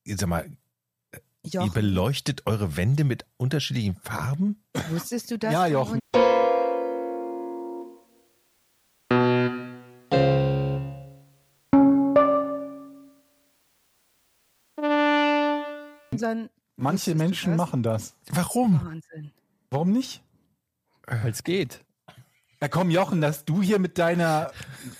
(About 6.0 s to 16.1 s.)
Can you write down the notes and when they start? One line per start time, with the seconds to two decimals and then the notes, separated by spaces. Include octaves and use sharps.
6.14 A#3 C#4 F4 B4 C5
9.11 B2
10.12 C#2 C#3 C5
11.73 C#4
12.16 D5
14.79 D4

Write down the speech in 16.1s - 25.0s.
unseren Manche Menschen das? machen das. Warum? Wahnsinn. Warum nicht? Weil's geht. Ja komm, Jochen, dass du hier mit deiner...